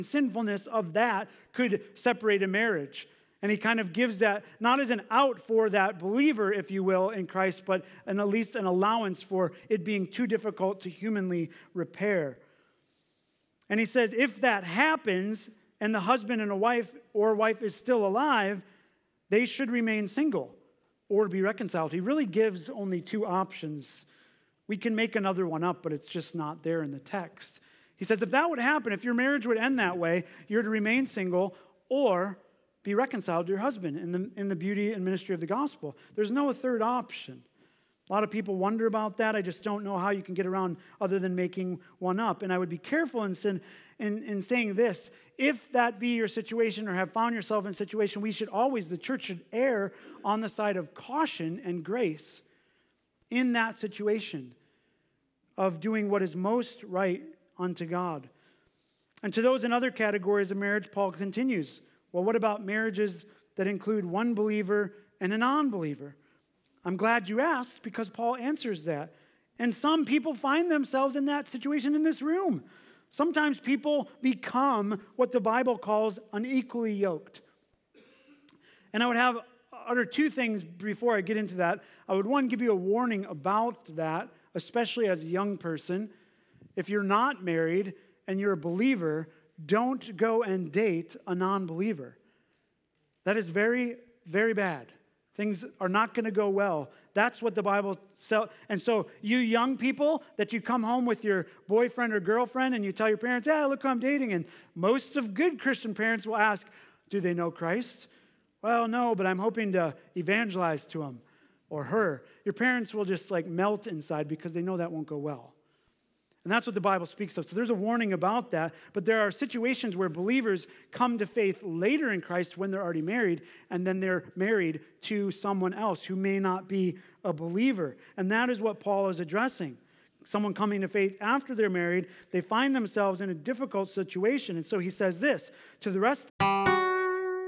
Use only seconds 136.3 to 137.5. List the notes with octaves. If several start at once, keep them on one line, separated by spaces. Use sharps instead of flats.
G3
F#4